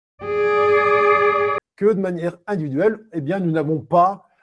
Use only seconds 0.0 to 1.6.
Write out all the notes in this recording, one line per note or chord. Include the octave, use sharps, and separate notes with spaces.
G#4 D5